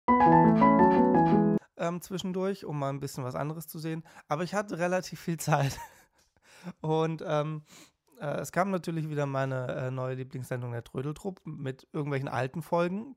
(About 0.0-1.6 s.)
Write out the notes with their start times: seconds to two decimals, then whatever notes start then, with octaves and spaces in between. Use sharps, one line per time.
0.08 B3 B5
0.20 G#5
0.26 E3
0.32 A5
0.44 A3
0.61 C#4 B5
0.79 F#3 A5
0.96 B3 A5
1.14 E3 G#5
1.32 G#3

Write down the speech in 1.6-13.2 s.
ähm, zwischendurch, um mal ein bisschen was anderes zu sehen. Aber ich hatte relativ viel Zeit. und ähm, äh, es kam natürlich wieder meine äh, neue Lieblingssendung der Trödeltrupp mit irgendwelchen alten Folgen